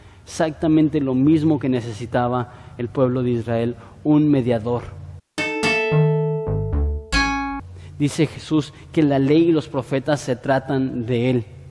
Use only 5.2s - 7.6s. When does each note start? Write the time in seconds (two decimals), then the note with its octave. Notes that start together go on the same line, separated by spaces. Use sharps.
5.38 D#4 A4
5.63 A#3 A4 E5
5.92 D#3
6.47 G#1
6.73 D2
7.12 A1 C#4 G#5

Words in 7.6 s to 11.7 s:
Dice Jesús que la ley y los profetas se tratan de Él.